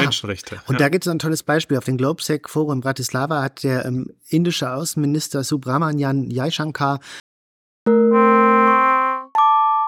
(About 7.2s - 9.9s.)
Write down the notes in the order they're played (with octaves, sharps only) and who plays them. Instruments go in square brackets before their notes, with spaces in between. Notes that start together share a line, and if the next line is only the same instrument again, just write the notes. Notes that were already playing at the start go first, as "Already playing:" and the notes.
[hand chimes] A3 A#4
[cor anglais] C4
[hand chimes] C#6
A5 D6